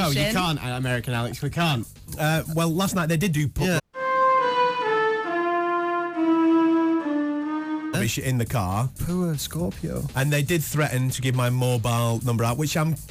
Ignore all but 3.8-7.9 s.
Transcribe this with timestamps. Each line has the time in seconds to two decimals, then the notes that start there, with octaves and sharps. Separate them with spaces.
3.97 C5
4.40 B4
4.84 A4
5.27 F4
6.14 E4
7.01 D4
7.44 D#4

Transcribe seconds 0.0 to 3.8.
No, you can't, uh, American Alex. We can't. Uh, well, last night they did do put Yeah.